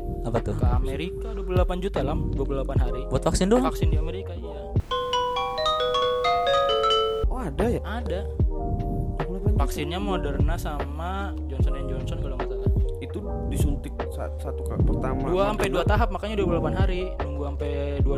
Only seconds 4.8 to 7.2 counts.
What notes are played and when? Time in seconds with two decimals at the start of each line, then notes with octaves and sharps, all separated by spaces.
4.91 B4 C6
5.13 B4 B5
5.36 G5 C#6
5.58 D#5
5.66 D#6
5.80 B4
5.94 C#6
6.02 B4
6.24 F5 D#6
6.47 C#5
6.54 D#6
6.69 A4
6.83 E6
6.90 A4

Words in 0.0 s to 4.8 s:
Apa tuh? ke Amerika 28 juta lam 28 hari. Buat vaksin doang? vaksin di Amerika iya.